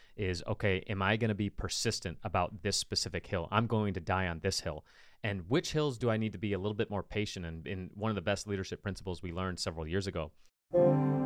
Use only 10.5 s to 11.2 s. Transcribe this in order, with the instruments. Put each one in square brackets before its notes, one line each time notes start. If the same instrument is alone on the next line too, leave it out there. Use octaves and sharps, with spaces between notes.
[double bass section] D3 G3 C4 [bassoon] F3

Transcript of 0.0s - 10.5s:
Is okay, am I going to be persistent about this specific hill? I'm going to die on this hill and which hills do I need to be a little bit more patient? And in one of the best leadership principles we learned several years ago